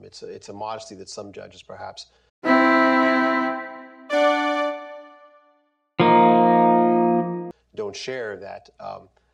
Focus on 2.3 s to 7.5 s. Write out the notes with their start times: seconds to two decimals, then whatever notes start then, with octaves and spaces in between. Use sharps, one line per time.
2.44 C4 E4
4.10 D4 D5 F#5
6.00 F3 A#3 D#4